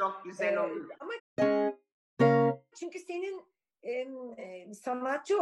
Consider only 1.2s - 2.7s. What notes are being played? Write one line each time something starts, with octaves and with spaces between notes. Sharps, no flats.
G#3 C#4 G#4 D#5
C#3 A#3 C#4 A#4 F5